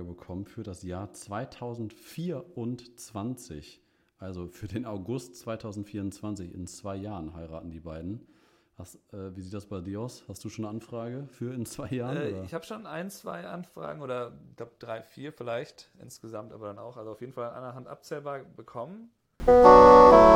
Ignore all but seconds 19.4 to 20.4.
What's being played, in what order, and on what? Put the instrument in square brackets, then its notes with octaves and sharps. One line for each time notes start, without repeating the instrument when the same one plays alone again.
[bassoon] B3
[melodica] F#3 D4 F#4
F#3 A3 E4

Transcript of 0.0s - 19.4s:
bekommen für das Jahr 2024. Also für den August 2024. In zwei Jahren heiraten die beiden. Hast, äh, wie sieht das bei dir aus? Hast du schon eine Anfrage für in zwei Jahren? Äh, ich habe schon ein, zwei Anfragen oder ich glaube drei, vier vielleicht insgesamt, aber dann auch. Also auf jeden Fall an der Hand abzählbar bekommen.